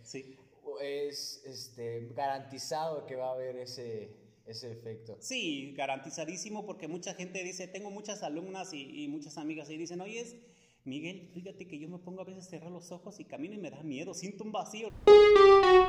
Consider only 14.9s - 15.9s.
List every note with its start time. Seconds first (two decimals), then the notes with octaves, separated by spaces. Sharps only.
15.07 G#4
15.36 G4
15.63 F#4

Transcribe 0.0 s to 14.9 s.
Sí. Es este, garantizado que va a haber ese, ese efecto. Sí, garantizadísimo porque mucha gente dice, tengo muchas alumnas y, y muchas amigas y dicen, oye, es, Miguel, fíjate que yo me pongo a veces a cerrar los ojos y camino y me da miedo, siento un vacío.